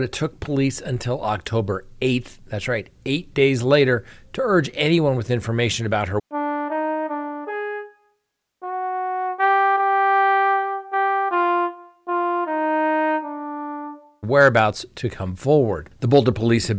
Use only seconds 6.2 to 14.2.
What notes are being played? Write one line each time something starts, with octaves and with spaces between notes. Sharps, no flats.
D4
D#4
D4
G#4
F#4
G4
G4
G4
F4
F4
D#4
D4